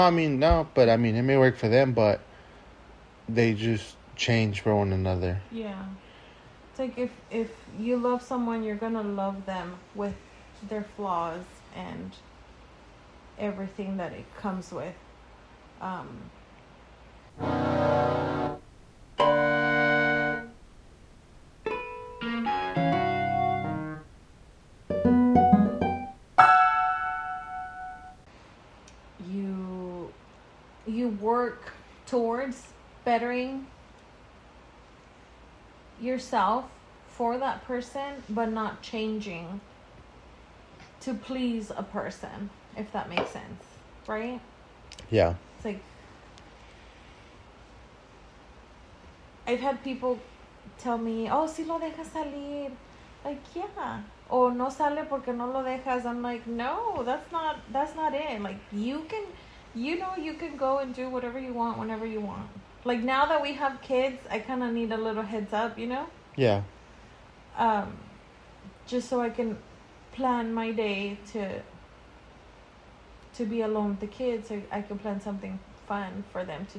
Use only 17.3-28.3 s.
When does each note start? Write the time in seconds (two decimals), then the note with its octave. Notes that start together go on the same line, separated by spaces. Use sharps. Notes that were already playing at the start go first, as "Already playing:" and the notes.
17.38 F#2 B2 D3 D#3
19.20 D3 A#3 D5 F#5 B5 C6
21.66 A4 B4
22.22 A#3
22.46 F#2 G#5
22.76 E3 C#4 F5
22.92 C2 G2 E4 F#4
23.64 D#3
24.90 D5
25.05 B3
25.35 F#5
25.52 G#3
25.65 D5
25.81 G5
26.38 F#5 A5 E6 G#6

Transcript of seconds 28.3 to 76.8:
you you work towards bettering yourself for that person, but not changing to please a person, if that makes sense, right? Yeah, It's like I've had people tell me, "Oh, si lo dejas salir." Like, yeah. Or no sale porque no lo dejas. I'm like, "No, that's not that's not it." Like, you can you know you can go and do whatever you want whenever you want. Like now that we have kids, I kind of need a little heads up, you know? yeah, um, just so I can plan my day to to be alone with the kids, so I can plan something fun for them to